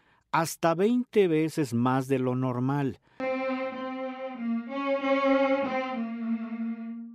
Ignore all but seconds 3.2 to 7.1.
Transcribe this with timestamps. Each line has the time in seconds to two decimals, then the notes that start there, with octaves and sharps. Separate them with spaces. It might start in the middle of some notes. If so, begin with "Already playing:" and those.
Already playing: C4
3.74 C4
4.38 A#3
4.69 C#4
5.01 C#4
5.65 C4
5.96 A#3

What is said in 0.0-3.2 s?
hasta 20 veces más de lo normal,